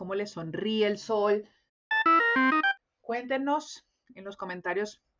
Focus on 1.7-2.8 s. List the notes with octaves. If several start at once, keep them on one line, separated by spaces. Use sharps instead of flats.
A5
E4
A#4
C4
D#4
G5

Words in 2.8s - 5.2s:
Cuéntenos en los comentarios